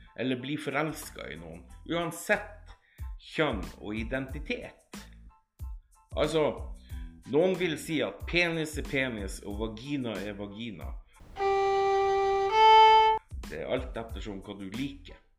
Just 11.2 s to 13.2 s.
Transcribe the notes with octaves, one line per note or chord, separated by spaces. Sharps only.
G4
A4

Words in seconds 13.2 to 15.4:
Det er alt ettersom hva du liker